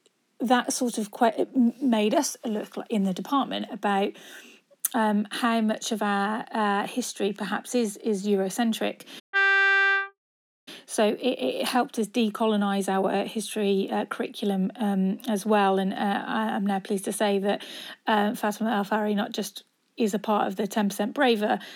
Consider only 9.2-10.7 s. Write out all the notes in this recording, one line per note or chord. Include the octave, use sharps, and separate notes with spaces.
G4